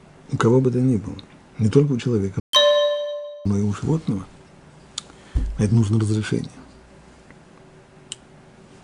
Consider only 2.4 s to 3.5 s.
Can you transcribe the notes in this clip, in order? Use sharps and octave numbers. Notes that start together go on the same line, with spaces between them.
D5 C6 G7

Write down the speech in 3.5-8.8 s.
но и у животного, на это нужно разрешение.